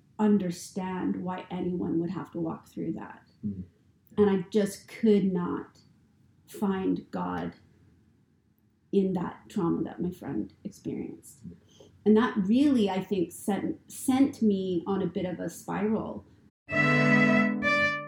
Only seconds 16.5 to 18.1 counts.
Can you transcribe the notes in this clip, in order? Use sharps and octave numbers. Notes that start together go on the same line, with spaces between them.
D3 G#3 B3 E5
D5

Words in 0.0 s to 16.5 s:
understand why anyone would have to walk through that Mm. and I just could not find God in that trauma that my friend experienced. And that really, I think, sent, sent me on a bit of a spiral,